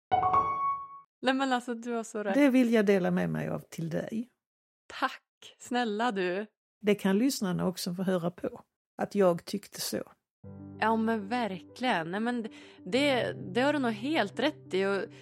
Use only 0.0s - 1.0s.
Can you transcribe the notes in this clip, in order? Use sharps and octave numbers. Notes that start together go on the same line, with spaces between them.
F#5
C#6
C#6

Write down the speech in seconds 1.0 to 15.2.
nej men alltså du har så rätt. Det vill jag dela med mig av till dig. Tack, snälla du. Det kan lyssnarna också få höra på. Att jag tyckte så. Ja men verkligen. Nej, men det, det har du nog helt rätt i. Och